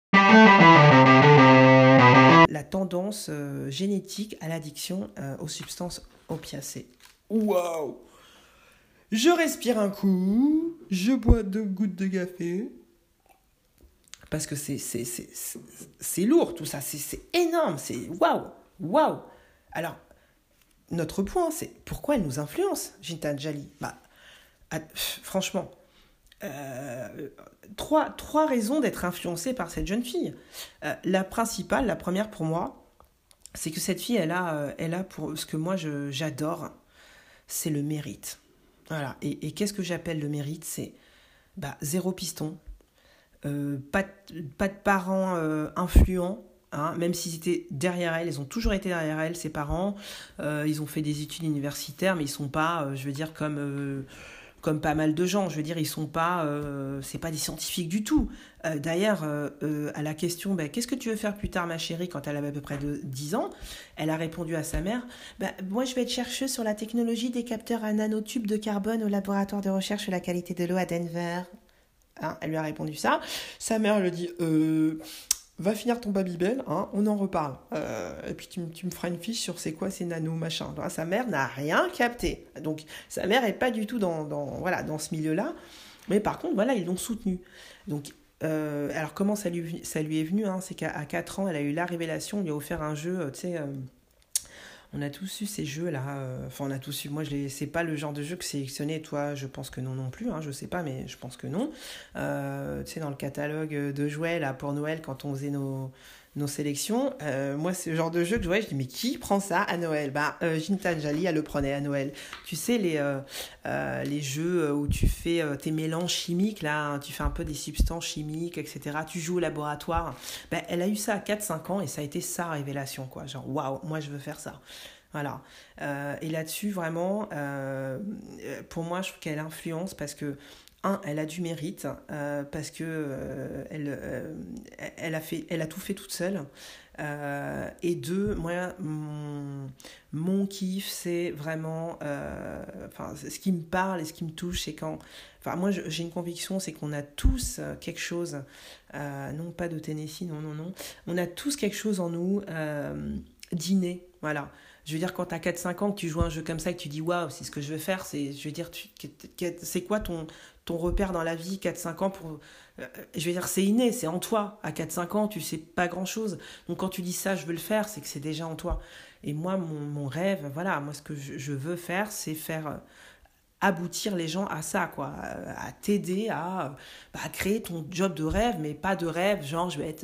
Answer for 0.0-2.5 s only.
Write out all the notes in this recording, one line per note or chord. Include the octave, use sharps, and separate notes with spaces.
G3
A3
G3
E3
D3
C3
C3
D3
C3
B2
C3
E3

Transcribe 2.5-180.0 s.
tendance euh, génétique à l'addiction aux substances opiacées. Waouh Je respire un coup, je bois deux gouttes de café. Parce que c'est lourd tout ça, c'est énorme, c'est waouh, waouh. Alors, notre point, c'est pourquoi elle nous influence, Ginta Jali bah, Franchement, euh, trois, trois raisons d'être influencée par cette jeune fille. Euh, la principale, la première pour moi, c'est que cette fille, elle a, euh, elle a pour ce que moi j'adore, c'est le mérite. Voilà. Et, qu'est-ce que j'appelle le mérite? C'est bah, zéro piston, pas, pas de parents influents, Hein, même s'ils étaient derrière elle, ils ont toujours été derrière elle, ses parents. Euh, ils ont fait des études universitaires, mais ils sont pas, euh, je veux dire, comme, euh, comme pas mal de gens. Je veux dire, ils sont pas, c'est pas des scientifiques du tout. D'ailleurs, à la question, bah, qu'est-ce que tu veux faire plus tard, ma chérie, quand elle avait à peu près de 10 ans, elle a répondu à sa mère, bah, moi je vais être chercheuse sur la technologie des capteurs à nanotubes de carbone au laboratoire de recherche sur la qualité de l'eau à Denver. Hein, elle lui a répondu ça. Sa mère lui dit, va finir ton Babybel, hein, on en reparle. Euh, et puis tu, me feras une fiche sur c'est quoi ces nano machin. sa mère n'a rien capté. Donc sa mère est pas du tout dans, voilà, dans ce milieu-là. Mais par contre, voilà, ils l'ont soutenu. Donc, euh, alors comment ça lui, ça lui est venu hein, C'est qu'à 4 ans, elle a eu la révélation, on lui a offert un jeu, tu sais, euh, on a tous eu ces jeux là. euh, Enfin, on a tous eu. Moi, je c'est pas le genre de jeu que sélectionné. Toi, je pense que non non plus. Hein, je sais pas, mais je pense que non. Euh, tu sais, dans le catalogue de jouets là pour Noël, quand on faisait nos nos sélections, euh, moi, c'est le genre de jeu que je voyais. Je dis mais qui prend ça à Noël? Bah, euh, Jintan Jali, elle le prenait à Noël. Tu sais les euh, euh, les jeux où tu fais tes mélanges chimiques là, hein, tu fais un peu des substances chimiques, etc. Tu joues au laboratoire. Ben, elle a eu ça à 4-5 ans et ça a été sa révélation, quoi. Genre, waouh, moi je veux faire ça. Voilà. Et là-dessus, vraiment, pour moi, je trouve qu'elle influence parce que, un, elle a du mérite, euh, parce que euh, elle, euh, elle, a fait, tout fait toute seule. Et deux, moi, mon, kiff, c'est vraiment. ce qui me parle et ce qui me touche, c'est quand. Enfin, moi, j'ai une conviction, c'est qu'on a tous quelque chose, non pas de Tennessee, non, non, non. On a tous quelque chose en nous d'inné, voilà. Je veux dire, quand t'as 4-5 ans, que tu joues un jeu comme ça et que tu dis waouh, c'est ce que je veux faire, c'est, je veux dire, c'est quoi ton, ton repère dans la vie 4-5 ans pour. euh, Je veux dire, c'est inné, c'est en toi. À 4-5 ans, tu sais pas grand chose. Donc quand tu dis ça, je veux le faire, c'est que c'est déjà en toi. Et moi, mon, rêve, voilà, moi, ce que je, veux faire, c'est faire. euh, aboutir les gens à ça, quoi, à à t'aider à, euh, bah, à créer ton job de rêve, mais pas de rêve, genre je vais être,